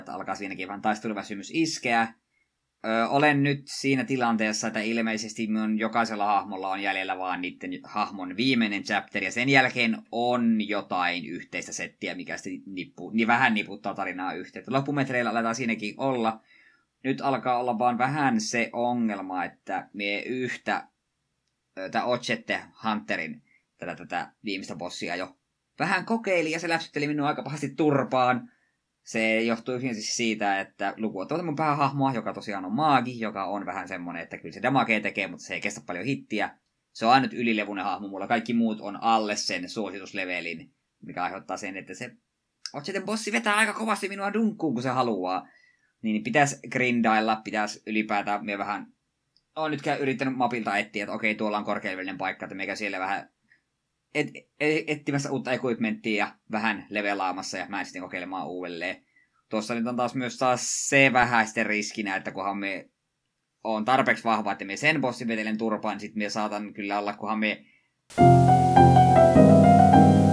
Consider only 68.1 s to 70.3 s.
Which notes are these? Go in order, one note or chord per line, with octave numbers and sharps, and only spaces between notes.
F2 C3 F3 F5
F#5
F2 C3 F3 G5
F#5
E5
G2 D#3 G#3 C4 D#5
E5
F5
F#5
G2 D#3 G#3 C4 G5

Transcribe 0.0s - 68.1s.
että alkaa siinäkin vähän taisteluväsymys iskeä. Ö, olen nyt siinä tilanteessa, että ilmeisesti mun jokaisella hahmolla on jäljellä vaan niiden hahmon viimeinen chapter, ja sen jälkeen on jotain yhteistä settiä, mikä sitten nippu, niin vähän niputtaa tarinaa yhteen. Loppumetreillä aletaan siinäkin olla. Nyt alkaa olla vaan vähän se ongelma, että me yhtä tämä Ochette Hunterin tätä, tätä viimeistä bossia jo vähän kokeili, ja se läpsytteli minua aika pahasti turpaan se johtuu siis siitä, että lukuottamatta mun päähahmoa, joka tosiaan on maagi, joka on vähän semmonen, että kyllä se damagea tekee, mutta se ei kestä paljon hittiä. Se on ainut ylilevunen hahmo mulla, kaikki muut on alle sen suosituslevelin, mikä aiheuttaa sen, että se sitten bossi vetää aika kovasti minua dunkkuun, kun se haluaa. Niin pitäisi grindailla, pitäisi ylipäätään me vähän... Olen nyt yrittänyt mapilta etsiä, että okei, tuolla on korkeallinen paikka, että meikä siellä vähän et, et, etsimässä uutta equipmenttia ja vähän levelaamassa ja mä sitten kokeilemaan uudelleen. Tuossa nyt on taas myös taas se vähäisten riskinä, että kunhan me on tarpeeksi vahva, että me sen bossin vetelen turpaan, niin sitten me saatan kyllä olla, kunhan me